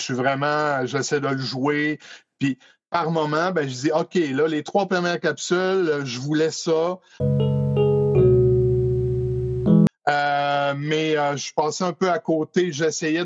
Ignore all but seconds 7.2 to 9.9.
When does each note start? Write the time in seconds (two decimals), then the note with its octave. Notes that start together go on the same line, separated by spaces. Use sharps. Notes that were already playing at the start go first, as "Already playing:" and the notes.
Already playing: F#2 C#3 G#3 B4 D#5
7.40 A4
7.77 G#4
8.15 C#2 B2 F#3 F#4
9.66 E3 G#3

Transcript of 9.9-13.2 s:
Euh, mais euh, je passais un peu à côté, j'essayais